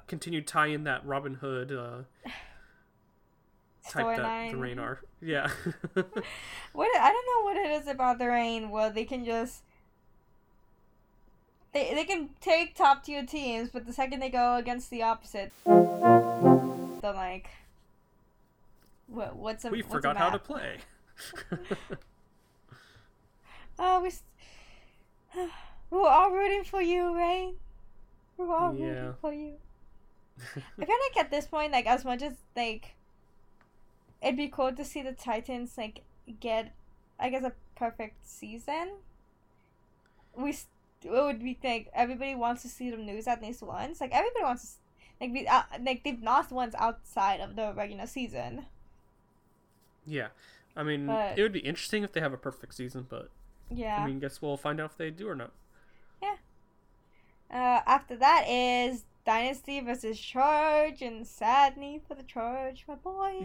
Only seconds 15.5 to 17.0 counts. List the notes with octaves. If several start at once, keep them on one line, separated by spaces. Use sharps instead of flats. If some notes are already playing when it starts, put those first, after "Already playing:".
F3 G#3 F4
A#2 A#3 F4
C3 F3 C4 F4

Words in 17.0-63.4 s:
they're like, what what's a we what's a forgot how to play. Oh, we. s- We're all rooting for you, Reign. We're all Yeah. rooting for you. I feel like at this point, like as much as like, it'd be cool to see the Titans like get, I guess, a perfect season. We s- it would be like everybody wants to see them lose at least once. Like everybody wants to, like be uh, like they've lost once outside of the regular season. yeah. I mean, But- it would be interesting if they have a perfect season, but Yeah. I mean, guess we'll find out if they do or not. Yeah. Uh, after that is Dynasty versus Charge, and sadly for the Charge, my boys.